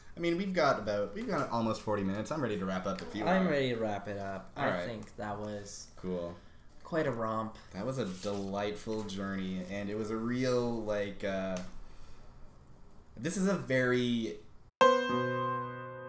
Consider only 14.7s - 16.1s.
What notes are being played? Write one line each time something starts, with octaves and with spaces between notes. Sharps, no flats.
B3 C5
B2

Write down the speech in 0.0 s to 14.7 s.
I mean, we've got about we've got almost 40 minutes. I'm ready to wrap up if you I'm are. ready to wrap it up. I Alright. think that was Cool. quite a romp. That was a delightful journey, and it was a real like. uh This is a very